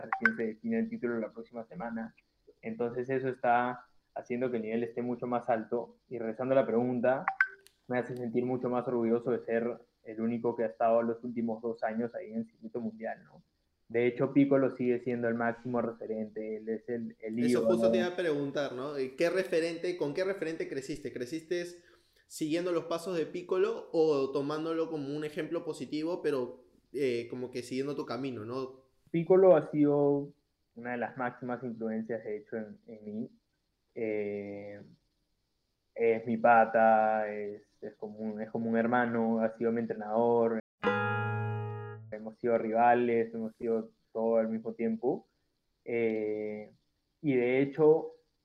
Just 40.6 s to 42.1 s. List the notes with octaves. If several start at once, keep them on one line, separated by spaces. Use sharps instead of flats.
A2 G#3 G#4 A#4 B4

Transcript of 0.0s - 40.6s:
Recién se define el título la próxima semana. Entonces eso está haciendo que el nivel esté mucho más alto. Y regresando a la pregunta, me hace sentir mucho más orgulloso de ser el único que ha estado los últimos dos años ahí en el circuito mundial, ¿no? De hecho, Piccolo sigue siendo el máximo referente, él es el, el Eso justo te iba a preguntar, ¿no? ¿Qué referente, ¿Con qué referente creciste? ¿Creciste siguiendo los pasos de Piccolo o tomándolo como un ejemplo positivo, pero eh, como que siguiendo tu camino, ¿no? Piccolo ha sido una de las máximas influencias, de hecho, en, en mí. Eh, es mi pata, es, es, como un, es como un hermano, ha sido mi entrenador,